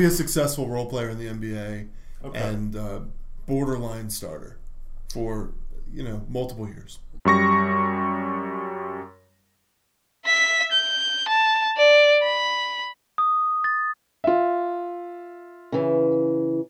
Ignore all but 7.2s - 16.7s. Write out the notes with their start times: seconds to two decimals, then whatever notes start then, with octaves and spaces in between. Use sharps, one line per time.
7.25 F#2 G3 C#6 A#6
10.26 E5 B6
10.72 G6
11.28 A5
11.77 D5
12.23 B5
13.18 D#6
13.64 A6
14.24 F4 E5
15.72 C#3 E3